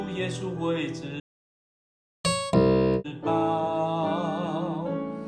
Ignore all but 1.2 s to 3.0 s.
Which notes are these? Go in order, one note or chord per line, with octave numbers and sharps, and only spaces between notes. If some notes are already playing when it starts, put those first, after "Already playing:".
C#5
C2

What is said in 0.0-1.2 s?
耶稣为至